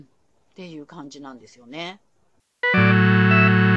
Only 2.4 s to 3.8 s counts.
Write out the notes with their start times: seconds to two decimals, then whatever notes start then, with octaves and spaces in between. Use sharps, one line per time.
2.63 B4
2.74 A2 F#3 D5
3.31 E5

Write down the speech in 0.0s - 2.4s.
っていう感じなんですよね。